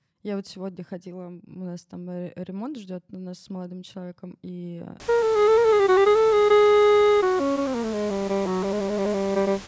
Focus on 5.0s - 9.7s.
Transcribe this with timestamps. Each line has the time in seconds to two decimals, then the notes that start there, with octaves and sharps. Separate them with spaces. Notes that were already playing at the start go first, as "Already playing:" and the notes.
5.08 A#4
5.22 A4
5.35 G#4
5.48 A4
5.57 A#4
5.65 A4
5.73 G#4
5.80 G4
5.88 F#4
5.97 G4
6.06 G#4
6.15 A4
6.33 G#4
6.50 G#4
7.22 F#4
7.40 C#4
7.57 C#4
7.67 C4
7.75 A#3
7.84 A3
7.93 G#3
8.10 G3
8.29 G3
8.46 F#3
8.64 G3
8.72 G#3
8.80 G3
8.89 G#3
8.98 G3
9.05 G#3
9.14 G3
9.35 G3
9.47 G3